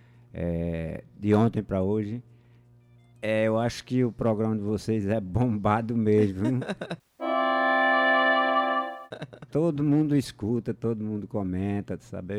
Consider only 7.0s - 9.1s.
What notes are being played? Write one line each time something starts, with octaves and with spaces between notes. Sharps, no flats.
C4 E4 F4 D5